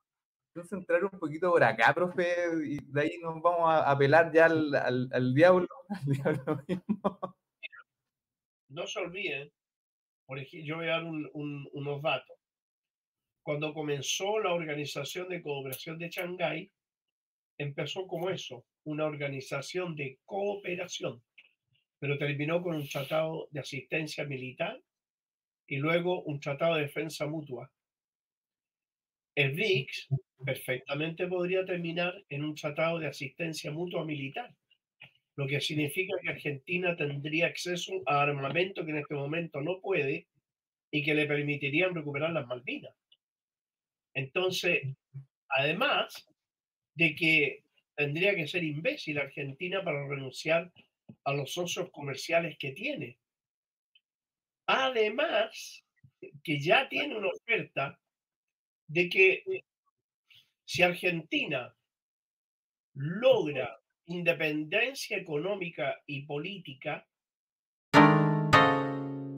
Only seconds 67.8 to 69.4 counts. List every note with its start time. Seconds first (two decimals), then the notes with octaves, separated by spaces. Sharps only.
67.94 D#3 G#3 A3 D4 A#4
68.53 C#3 F#4 A4 C5 D#5 F5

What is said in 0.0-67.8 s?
Entonces entrar un poquito por acá, profe, y de ahí nos vamos a apelar ya al, al, al diablo, al diablo mismo. No se olviden, por ejemplo, yo voy a dar un, un, unos datos. Cuando comenzó la Organización de Cooperación de Shanghái, empezó como eso, una organización de cooperación, pero terminó con un tratado de asistencia militar y luego un tratado de defensa mutua. El BRICS perfectamente podría terminar en un tratado de asistencia mutua militar, lo que significa que Argentina tendría acceso a armamento que en este momento no puede y que le permitirían recuperar las Malvinas. Entonces, además de que tendría que ser imbécil Argentina para renunciar a los socios comerciales que tiene. Además, que ya tiene una oferta de que si Argentina logra independencia económica y política,